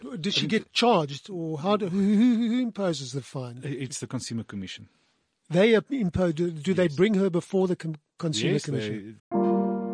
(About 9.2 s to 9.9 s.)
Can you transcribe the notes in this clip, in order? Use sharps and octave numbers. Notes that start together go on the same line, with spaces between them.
G3 A#3 F4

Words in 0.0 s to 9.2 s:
Does she get charged or how do, who, who, who imposes the fine? it's the Consumer Commission. They impose, do, do they bring her before the com- Consumer yes, Commission?